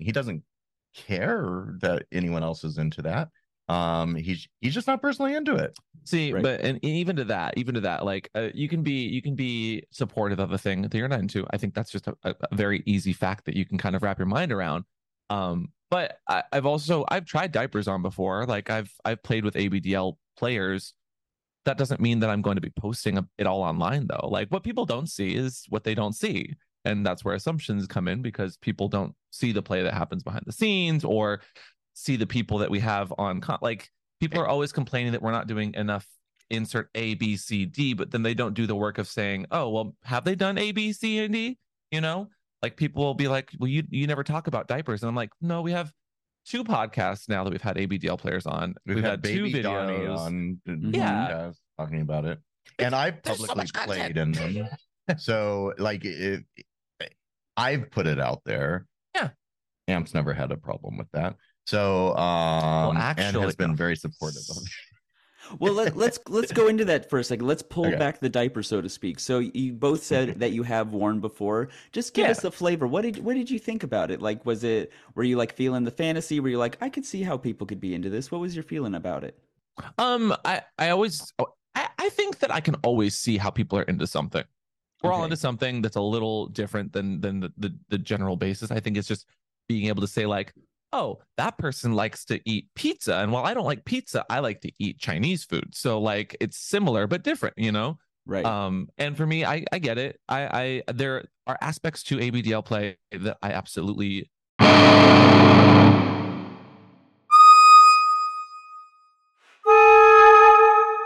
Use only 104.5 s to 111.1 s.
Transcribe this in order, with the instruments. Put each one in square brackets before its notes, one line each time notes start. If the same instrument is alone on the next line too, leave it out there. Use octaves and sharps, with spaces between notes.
[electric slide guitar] G#2 C3 F#3 A3 D4 D#5
[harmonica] D#6
[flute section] A4 G#5 D#6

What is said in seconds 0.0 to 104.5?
He doesn't care that anyone else is into that. Um, he's he's just not personally into it. See, Right. but and even to that, even to that, like uh, you can be you can be supportive of a thing that you're not into. I think that's just a, a a very easy fact that you can kind of wrap your mind around. Um, but I, I've also I've tried diapers on before. Like I've I've played with ABDL players. That doesn't mean that I'm going to be posting it all online though. Like what people don't see is what they don't see, and that's where assumptions come in because people don't see the play that happens behind the scenes or see the people that we have on con- like people are always complaining that we're not doing enough insert A, B, C, D, but then they don't do the work of saying, oh, well, have they done A, B, C, and D? You know, like people will be like, well, you you never talk about diapers, and I'm like, no, we have two podcasts now that we've had ABDL players on. We've, had, two Baby Donnie on the Yeah. podcast talking about it, and I've there's so publicly played in them. so, like, it, I've put it out there. Yeah. Amp's never had a problem with that. So, um, and actually- has been very supportive. Well, let, let's let's go into that for a second. Let's pull Okay. back the diaper, so to speak. So you both said that you have worn before. Just give Yeah. us the flavor. What did what did you think about it? Like, was it were you like feeling the fantasy? Were you like, I could see how people could be into this? What was your feeling about it? Um, I I always I, I think that I can always see how people are into something. We're all into something that's a little different than than the, the the general basis. I think it's just being able to say like, oh, that person likes to eat pizza, and while I don't like pizza, I like to eat Chinese food. So like it's similar but different, you know. Right. Um, and for me, I I get it. I I there are aspects to ABDL play that I absolutely